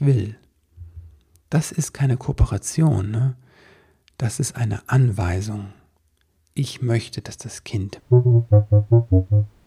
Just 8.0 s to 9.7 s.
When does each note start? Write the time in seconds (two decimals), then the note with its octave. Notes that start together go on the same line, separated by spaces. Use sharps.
8.12 B2
8.24 B2
8.31 A#2
8.52 G#2
8.72 G#2
8.91 A#2
9.11 F#2
9.31 G#2